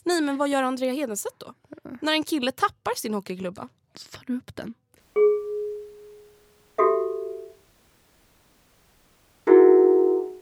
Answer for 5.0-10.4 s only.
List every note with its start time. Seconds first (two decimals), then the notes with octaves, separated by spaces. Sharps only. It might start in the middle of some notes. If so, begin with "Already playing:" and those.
5.16 G#4
6.78 F#4 G4 A4 E5
9.47 D#4 E4 F#4 G#4 A#4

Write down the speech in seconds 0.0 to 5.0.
Nej men vad gör Andrea Hedenstedt då? När en kille tappar sin hockeyklubba, Tar du upp den?